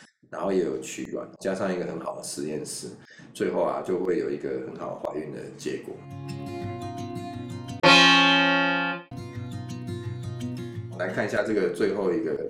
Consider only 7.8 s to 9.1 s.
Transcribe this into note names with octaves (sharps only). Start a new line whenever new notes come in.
F3 C#4